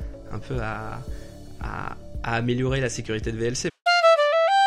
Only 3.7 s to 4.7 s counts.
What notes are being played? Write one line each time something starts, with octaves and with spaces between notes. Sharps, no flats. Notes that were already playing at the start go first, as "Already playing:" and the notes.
F5
E5
D5
E5
G5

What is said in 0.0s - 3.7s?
un peu améliorer la sécurité de VLC.